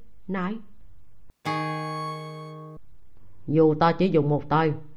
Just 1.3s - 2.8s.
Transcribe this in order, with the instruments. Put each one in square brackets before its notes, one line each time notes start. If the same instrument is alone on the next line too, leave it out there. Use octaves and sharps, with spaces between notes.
[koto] D#3 G#4 [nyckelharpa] C#6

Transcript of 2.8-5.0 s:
dù ta chỉ dùng một tay,